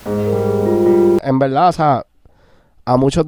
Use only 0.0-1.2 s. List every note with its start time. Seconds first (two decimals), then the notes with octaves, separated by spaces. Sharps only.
0.06 G#2 G#4
0.26 A#4
0.32 G3
0.46 G#4
0.59 G#2
0.66 F4
0.86 G3 F4